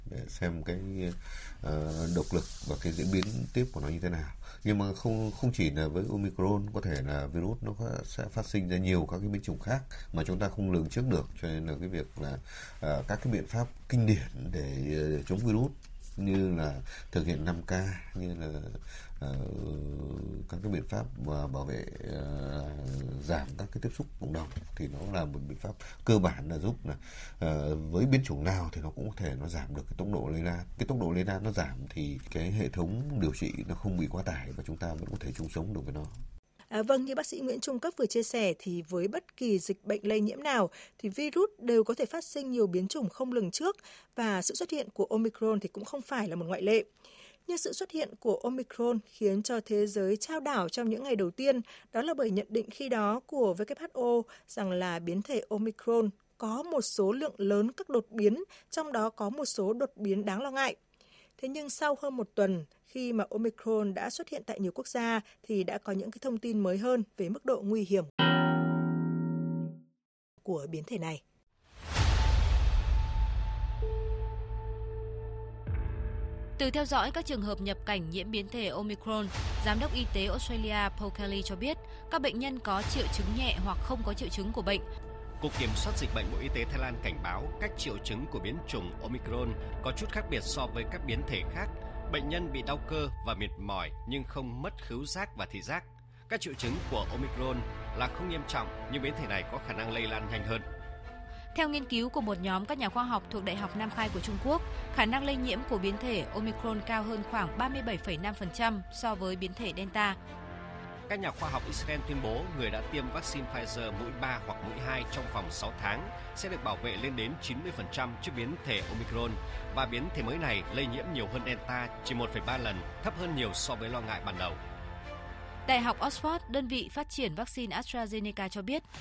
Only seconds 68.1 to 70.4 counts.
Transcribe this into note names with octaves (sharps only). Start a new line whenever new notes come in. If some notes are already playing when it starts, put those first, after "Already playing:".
E2 F#3 C#4 A#4 G5 B5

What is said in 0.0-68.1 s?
để xem cái uh, độc lực và cái diễn biến tiếp của nó như thế nào. Nhưng mà không không chỉ là với Omicron có thể là virus nó sẽ phát sinh ra nhiều các cái biến chủng khác mà chúng ta không lường trước được cho nên là cái việc là uh, các cái biện pháp kinh điển để uh, chống virus như là thực hiện 5K như là uh, các cái biện pháp mà bảo vệ uh, giảm các cái tiếp xúc cộng đồng thì nó là một biện pháp cơ bản là giúp là uh, với biến chủng nào thì nó cũng có thể nó giảm được cái tốc độ lây lan. Cái tốc độ lây lan nó giảm thì cái hệ thống điều trị nó không bị quá tải và chúng ta vẫn có thể chung sống được với nó. À, vâng, như bác sĩ Nguyễn Trung Cấp vừa chia sẻ thì với bất kỳ dịch bệnh lây nhiễm nào thì virus đều có thể phát sinh nhiều biến chủng không lường trước và sự xuất hiện của Omicron thì cũng không phải là một ngoại lệ. Nhưng sự xuất hiện của Omicron khiến cho thế giới trao đảo trong những ngày đầu tiên, đó là bởi nhận định khi đó của WHO rằng là biến thể Omicron có một số lượng lớn các đột biến, trong đó có một số đột biến đáng lo ngại. Thế nhưng sau hơn một tuần, khi mà Omicron đã xuất hiện tại nhiều quốc gia thì đã có những cái thông tin mới hơn về mức độ nguy hiểm